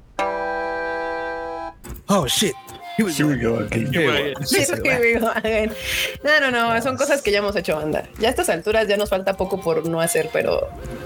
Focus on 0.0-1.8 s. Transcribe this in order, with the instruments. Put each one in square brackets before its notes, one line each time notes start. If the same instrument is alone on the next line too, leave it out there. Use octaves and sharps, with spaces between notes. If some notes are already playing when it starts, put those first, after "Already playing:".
[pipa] G3 [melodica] E4 G5 G#5 [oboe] G4 [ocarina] B4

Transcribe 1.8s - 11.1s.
oh shit. here we Sí, go". yo, ok. Here we güey. go. Sí, Sí, sí, güey. güey. No, no, no, son cosas que ya hemos hecho, banda. Ya a estas alturas ya nos falta poco por no hacer, pero